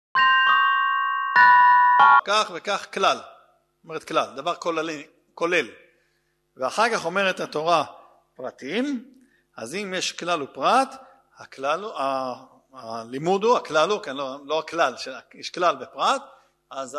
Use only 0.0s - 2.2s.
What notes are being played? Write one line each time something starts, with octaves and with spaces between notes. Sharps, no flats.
C6 G6 A#6 F7
C#6 D#6
B5 F#6 A6 A#6
G#5 A5 C#6 F6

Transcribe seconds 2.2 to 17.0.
כך וכך כלל, אומרת כלל, דבר כולל, כולל, ואחר כך אומרת התורה פרטים, אז אם יש כלל ופרט, הכלל, הלימוד הוא, הכלל הוא, כן, לא, לא הכלל, יש כלל ופרט, אז